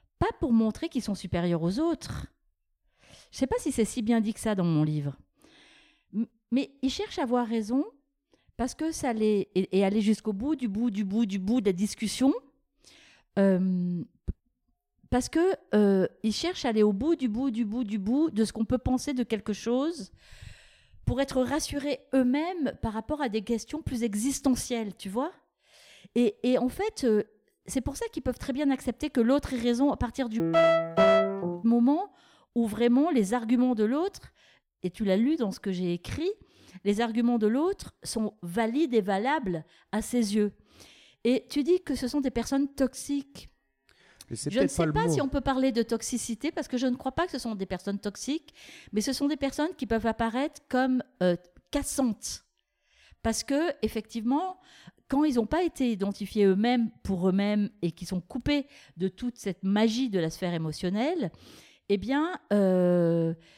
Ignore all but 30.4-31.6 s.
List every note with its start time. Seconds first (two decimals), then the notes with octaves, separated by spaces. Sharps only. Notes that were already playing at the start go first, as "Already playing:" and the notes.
Already playing: E3
30.54 E5
30.97 G3 E5
31.42 F3